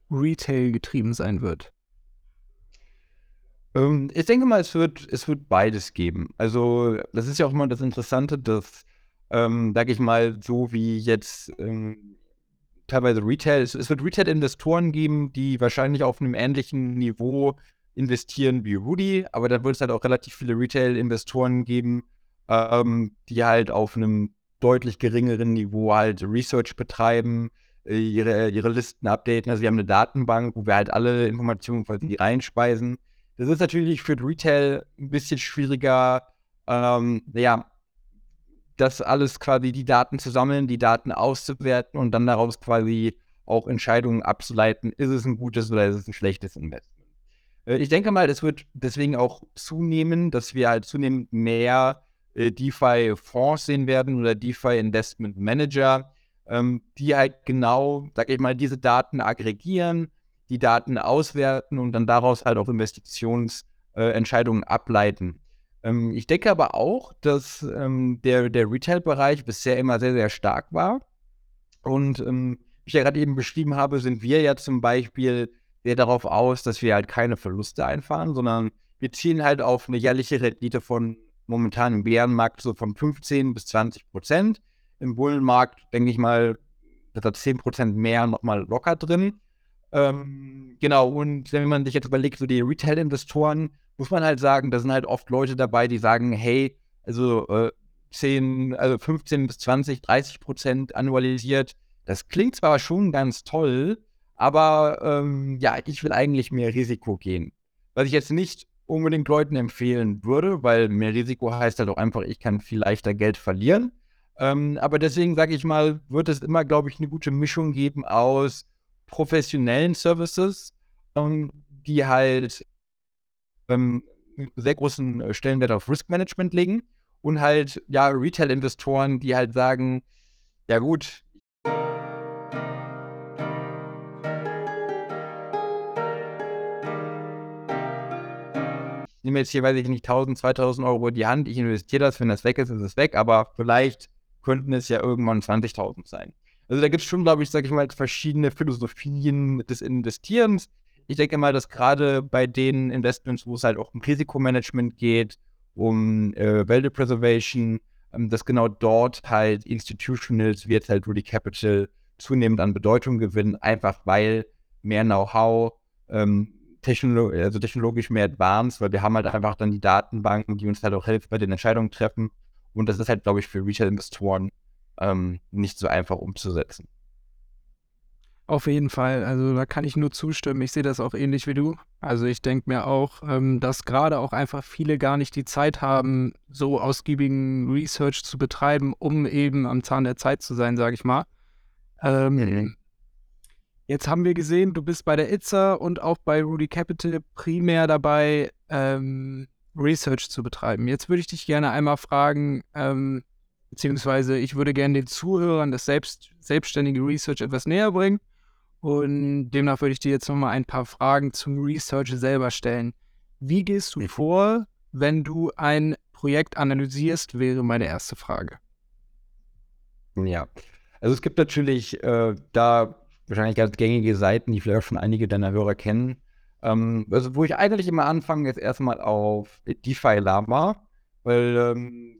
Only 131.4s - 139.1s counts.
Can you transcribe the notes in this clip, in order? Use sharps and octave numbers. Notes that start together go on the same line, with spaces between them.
C3 D#3 G3 A#3 A#4
C3 D#3 G3 A#3
C3 D#3 G3 A#3
D#3 G3 A#3 A#4
G#4
G#4
G4
D#3 G3 A#3
G#4
D#3 G3 A#3 A#4
G#4
D#3 G3 A#3
C3 D#3 G3 A#3 G4
F4
C3 D#3 G3 A#3 C#4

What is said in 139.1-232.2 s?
ich nehme jetzt hier, weiß ich nicht, 1000, 2000 Euro in die Hand, ich investiere das, wenn das weg ist, ist es weg, aber vielleicht könnten es ja irgendwann 20.000 sein. Also da gibt es schon, glaube ich, sage ich mal, verschiedene Philosophien des Investierens. Ich denke mal, dass gerade bei den Investments, wo es halt auch um Risikomanagement geht, um äh, Value Preservation, ähm, dass genau dort halt Institutionals wie jetzt halt Rudy Capital zunehmend an Bedeutung gewinnen, einfach weil mehr Know-how, ähm, technolo also technologisch mehr advanced, weil wir haben halt einfach dann die Datenbanken, die uns halt auch helfen bei den Entscheidungen treffen. Und das ist halt, glaube ich, für Retail-Investoren ähm, nicht so einfach umzusetzen. Auf jeden Fall. Also da kann ich nur zustimmen. Ich sehe das auch ähnlich wie du. Also ich denke mir auch, ähm, dass gerade auch einfach viele gar nicht die Zeit haben, so ausgiebigen Research zu betreiben, um eben am Zahn der Zeit zu sein, sage ich mal. Ähm, mhm. Jetzt haben wir gesehen, du bist bei der Itza und auch bei Rudy Capital primär dabei, ähm, Research zu betreiben. Jetzt würde ich dich gerne einmal fragen, ähm, beziehungsweise ich würde gerne den Zuhörern das selbst, selbstständige Research etwas näher bringen. Und demnach würde ich dir jetzt nochmal ein paar Fragen zum Research selber stellen. Wie gehst du vor, wenn du ein Projekt analysierst, wäre meine erste Frage. Ja, also es gibt natürlich äh, da wahrscheinlich ganz gängige Seiten, die vielleicht schon einige deiner Hörer kennen. Ähm, also wo ich eigentlich immer anfange, ist erstmal auf DeFi Lama, weil ähm,